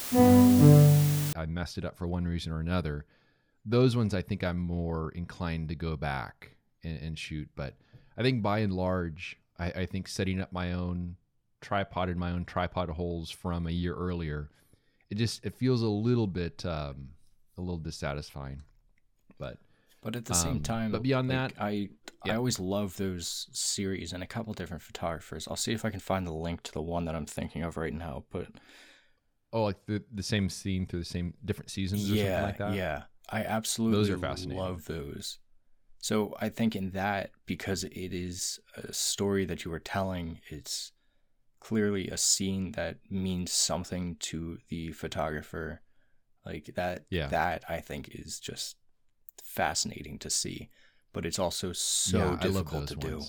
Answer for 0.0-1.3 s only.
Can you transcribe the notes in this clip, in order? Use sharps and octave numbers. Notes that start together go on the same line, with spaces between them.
G2 B3
D3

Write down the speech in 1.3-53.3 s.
I messed it up for one reason or another. Those ones I think I'm more inclined to go back and, and shoot. But I think by and large, I, I, think setting up my own tripod in my own tripod holes from a year earlier, it just it feels a little bit um, a little dissatisfying. But but at the same um, time, but beyond like, that, I yeah. I always love those series and a couple different photographers. I'll see if I can find the link to the one that I'm thinking of right now. But oh, like the the same scene through the same different seasons, yeah, like Yeah, I absolutely those are fascinating. love those. So I think in that because it is a story that you are telling, it's clearly a scene that means something to the photographer. Like that. Yeah. That I think is just fascinating to see, but it's also so yeah, difficult to ones.